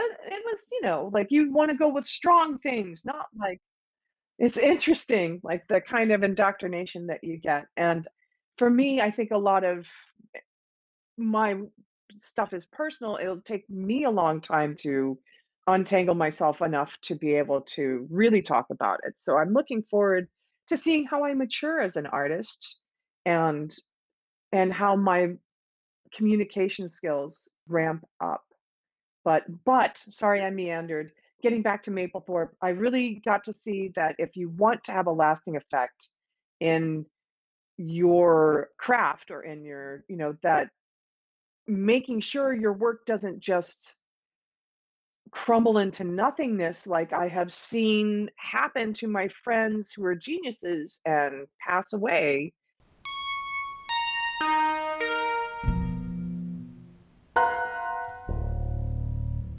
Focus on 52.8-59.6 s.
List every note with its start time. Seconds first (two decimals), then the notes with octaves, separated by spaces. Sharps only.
53.05 C#6
53.89 A#5
54.41 D#4
55.00 A#4
55.63 B2 F3
57.36 B4 F5 F#5 A#5 C6 F#6
58.28 D1